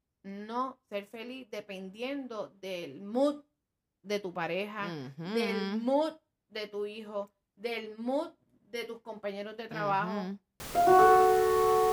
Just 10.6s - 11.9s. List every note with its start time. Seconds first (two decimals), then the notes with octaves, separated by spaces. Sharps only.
10.75 F5
10.87 F#4
10.99 A4